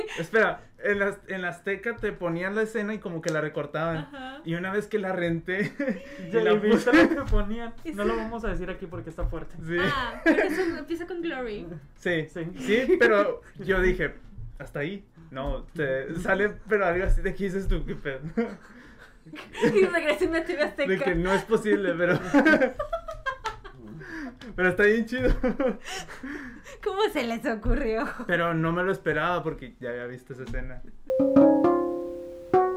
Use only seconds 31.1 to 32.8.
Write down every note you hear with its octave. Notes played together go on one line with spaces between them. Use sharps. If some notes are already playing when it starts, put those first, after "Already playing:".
Already playing: C5
C#4
C#4
D#4
F4
F#4